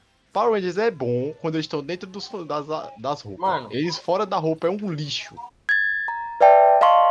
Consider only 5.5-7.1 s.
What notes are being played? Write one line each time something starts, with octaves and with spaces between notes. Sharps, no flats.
G#6 A6
A#5
B4 D5 E5 G5 A5
D#5 F5 A5 C6 C#6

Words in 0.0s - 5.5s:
Power Rangers é bom quando eles estão dentro dos, das, das roupas. Mano. Eles fora da roupa é um lixo.